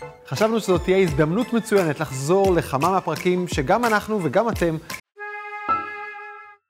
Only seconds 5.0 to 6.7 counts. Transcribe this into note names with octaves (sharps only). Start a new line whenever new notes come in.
G#4
E6